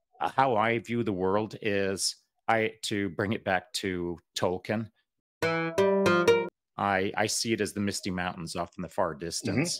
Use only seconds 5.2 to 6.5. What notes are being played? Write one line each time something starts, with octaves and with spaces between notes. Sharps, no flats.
E3
G3
F3
A#4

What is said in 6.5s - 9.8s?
I, I see it as the misty mountains off in the far distance.